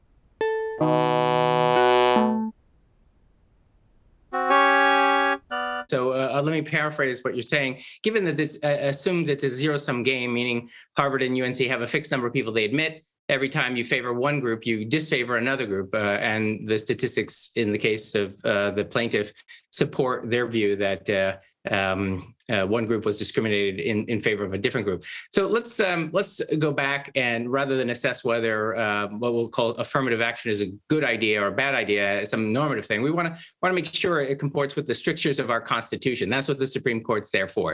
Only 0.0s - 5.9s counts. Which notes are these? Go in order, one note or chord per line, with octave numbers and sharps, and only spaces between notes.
A4
B2 D#3
F#4
A3
C4 F#4
C#4 G4 C#5 G#5 C#6
B3 D5 F6 F#6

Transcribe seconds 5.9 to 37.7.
So uh, uh, let me paraphrase what you're saying. Given that it's uh, assumed it's a zero sum game, meaning Harvard and UNC have a fixed number of people they admit, every time you favor one group, you disfavor another group. Uh, and the statistics in the case of uh, the plaintiff support their view that uh, um, uh, one group was discriminated in, in favor of a different group. So let's um, let's go back and rather than assess whether uh, what we'll call affirmative action is a good idea or a bad idea, some normative thing, we want to want to make sure it comports with the strictures of our Constitution. That's what the Supreme Court's there for.